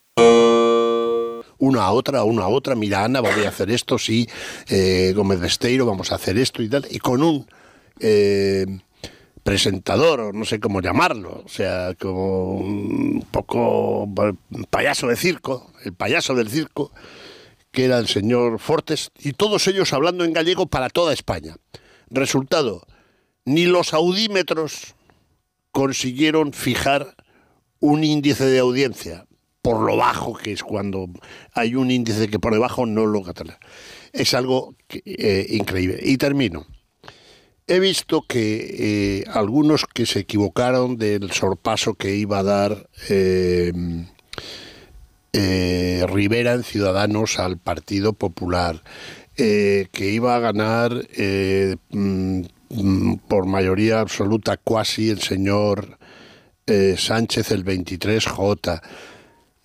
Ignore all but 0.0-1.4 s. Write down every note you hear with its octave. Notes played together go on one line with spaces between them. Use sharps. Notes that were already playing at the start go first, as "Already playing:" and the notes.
A#2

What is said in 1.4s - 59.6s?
una a otra, una a otra, mira Ana, voy a hacer esto, sí, eh, Gómez Besteiro, vamos a hacer esto y tal, y con un eh, presentador, o no sé cómo llamarlo, o sea, como un poco payaso de circo, el payaso del circo, que era el señor Fortes, y todos ellos hablando en gallego para toda España. Resultado, ni los audímetros consiguieron fijar un índice de audiencia, por lo bajo que es cuando hay un índice que por debajo no lo catala. Es algo eh, increíble. Y termino. He visto que eh, algunos que se equivocaron del sorpaso que iba a dar eh, Rivera en Ciudadanos al Partido Popular, que iba a ganar mm, mm, por mayoría absoluta cuasi el señor Sánchez el 23J.